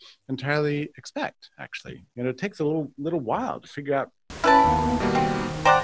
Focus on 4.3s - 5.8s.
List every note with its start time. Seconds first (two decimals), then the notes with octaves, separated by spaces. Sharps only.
4.44 C#4 E4 B4 A5 B5 D7
4.64 D#2 A#3 B3
5.00 B2 D#3 G3 A#3
5.15 C4
5.65 C5 D5 F#5 G5 A#5 A#6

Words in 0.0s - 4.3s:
entirely expect actually you know it takes a little little while to figure out